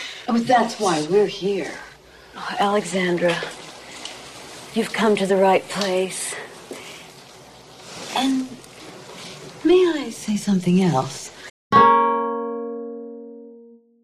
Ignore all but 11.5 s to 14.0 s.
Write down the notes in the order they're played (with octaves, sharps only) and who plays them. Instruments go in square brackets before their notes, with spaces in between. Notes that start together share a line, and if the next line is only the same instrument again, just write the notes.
[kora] A#3 C#4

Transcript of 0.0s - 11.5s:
Oh, that's why we're here. Oh, Alexandra, you've come to the right place. And may I say something else?